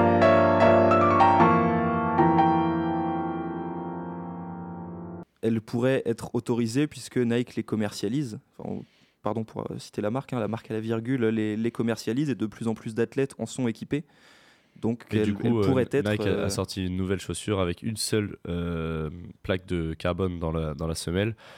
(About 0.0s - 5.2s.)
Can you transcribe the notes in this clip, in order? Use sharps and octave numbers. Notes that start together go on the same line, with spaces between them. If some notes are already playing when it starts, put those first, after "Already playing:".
Already playing: G2 F3 A#3 D4 A#5
C#5 E5
G2 F3 A#3 D4 C#5 E5
E6
D6
C#6
G5 A#5
F2 E3 A#3 E4 A5 C#6
F2 E3 A#3 E4 G5 A#5
G5 A#5